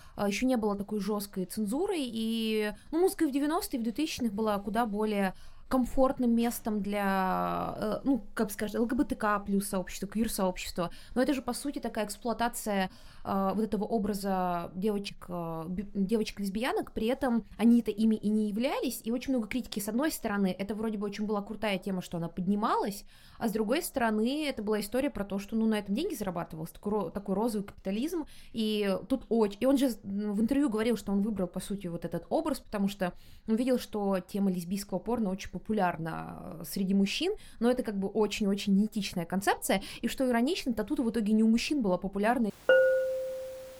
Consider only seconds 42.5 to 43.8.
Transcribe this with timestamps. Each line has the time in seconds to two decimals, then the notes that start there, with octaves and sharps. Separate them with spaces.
42.69 C5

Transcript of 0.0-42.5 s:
Еще не было такой жесткой цензуры, и ну, музыка в 90-е, в 2000-х была куда более комфортным местом для, э, ну, как сказать, ЛГБТК плюс сообщества, квир-сообщества. Но это же, по сути, такая эксплуатация э, вот этого образа девочек, э, девочек-лесбиянок, при этом они это ими и не являлись, и очень много критики. С одной стороны, это вроде бы очень была крутая тема, что она поднималась, а с другой стороны, это была история про то, что, ну, на этом деньги зарабатывался, такой, такой розовый капитализм, и тут очень... И он же в интервью говорил, что он выбрал, по сути, вот этот образ, потому что он видел, что тема лесбийского порно очень популярно э, среди мужчин, но это как бы очень-очень неэтичная концепция, и что иронично, тату в итоге не у мужчин была популярна, а